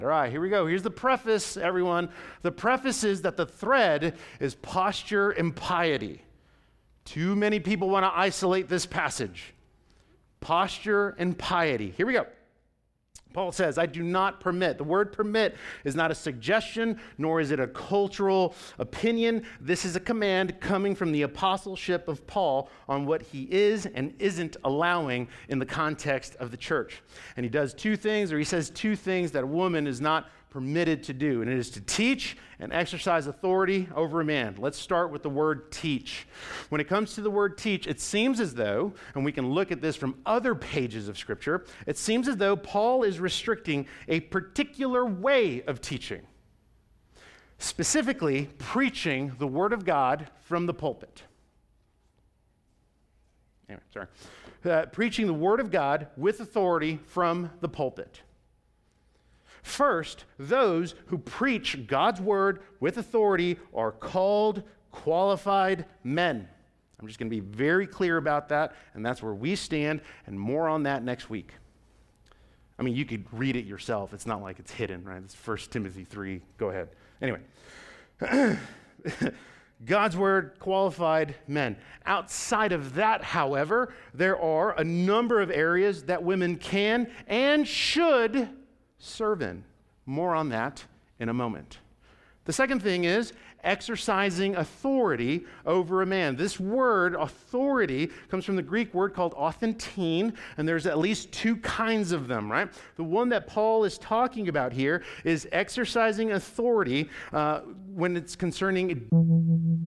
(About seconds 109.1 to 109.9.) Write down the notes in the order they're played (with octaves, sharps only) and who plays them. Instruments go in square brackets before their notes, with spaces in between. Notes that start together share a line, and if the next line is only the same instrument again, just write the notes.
[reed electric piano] E3